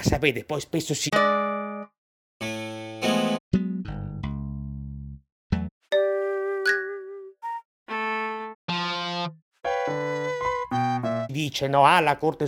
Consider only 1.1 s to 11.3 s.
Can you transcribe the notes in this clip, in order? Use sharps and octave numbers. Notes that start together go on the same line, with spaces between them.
G#3 D5
A2 A3
E3 F3 G#3 A3 B3 C4
F#3 G#3 B3
G1 G#2
C#2
E2 F#3 A3
G4 D5
F#6 G#6 A#6
A#5
A3 A4
F3
B4 C#5 F5 G5
D3
B5 C6
B2 G5
A#2 E5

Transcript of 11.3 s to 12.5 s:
dice, no, ah, la Corte